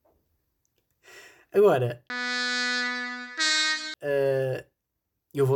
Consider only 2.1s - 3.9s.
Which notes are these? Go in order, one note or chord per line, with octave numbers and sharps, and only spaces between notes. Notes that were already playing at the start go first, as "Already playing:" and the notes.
Already playing: B3
D#4